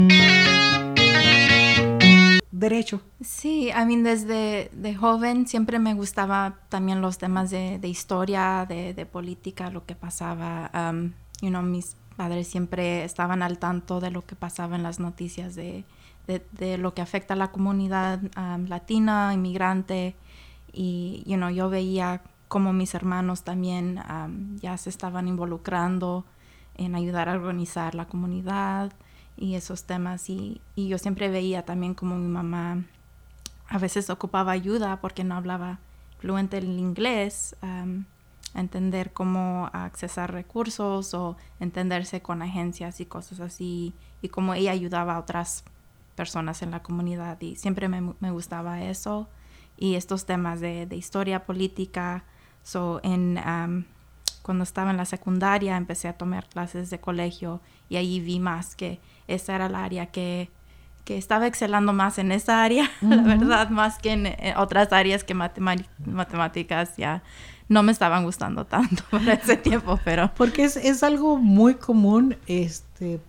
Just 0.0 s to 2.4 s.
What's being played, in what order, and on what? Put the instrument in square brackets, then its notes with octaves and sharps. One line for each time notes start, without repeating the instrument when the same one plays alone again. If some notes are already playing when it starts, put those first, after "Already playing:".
Already playing: [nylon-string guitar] F#3
[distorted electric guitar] D#4
[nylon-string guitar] C#3
[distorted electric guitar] F#4
[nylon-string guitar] C#4 [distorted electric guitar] G#4
[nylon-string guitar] C#3
[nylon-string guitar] A#2 [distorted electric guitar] G#4
[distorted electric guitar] D#4
[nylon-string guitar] A#2
[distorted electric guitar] C#4
[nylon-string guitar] A#2 [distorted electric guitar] C#4
[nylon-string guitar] A#2
[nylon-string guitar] F#3 [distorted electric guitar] F#4